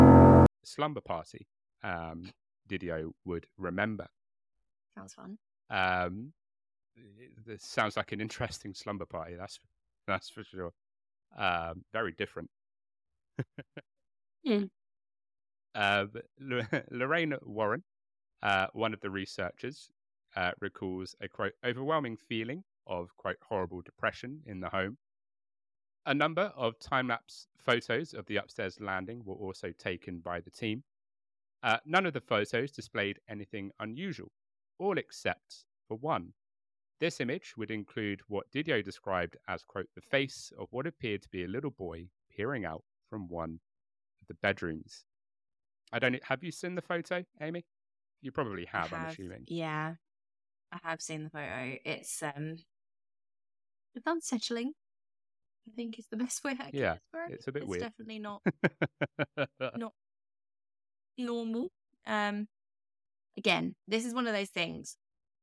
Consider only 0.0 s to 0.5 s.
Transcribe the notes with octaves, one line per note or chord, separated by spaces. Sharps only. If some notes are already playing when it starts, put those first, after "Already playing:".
Already playing: F1 E2 C3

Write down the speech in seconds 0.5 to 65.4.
slumber party, um, Didio would remember. Sounds fun. Um, this sounds like an interesting slumber party. That's that's for sure. Um, very different. Hmm. Uh, L- Lorraine Warren, uh, one of the researchers, uh, recalls a quote overwhelming feeling of quite horrible depression in the home. A number of time lapse photos of the upstairs landing were also taken by the team. Uh, none of the photos displayed anything unusual, all except for one. This image would include what Didio described as, quote, the face of what appeared to be a little boy peering out from one of the bedrooms. I don't have you seen the photo, Amy? You probably I have, I'm assuming. Yeah, I have seen the photo. It's um, it's unsettling. I think is the best way I can Yeah, describe it. it's a bit it's weird. definitely not not normal. Um, again, this is one of those things.